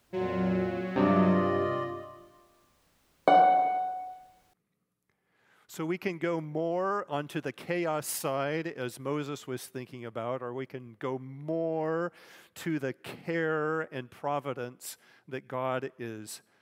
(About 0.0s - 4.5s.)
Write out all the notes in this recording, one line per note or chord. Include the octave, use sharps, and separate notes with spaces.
F2 A#2 F#3 F4
G2 C3 F4 D5 D#5
F#5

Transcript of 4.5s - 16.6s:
So we can go more onto the chaos side, as Moses was thinking about, or we can go more to the care and providence that God is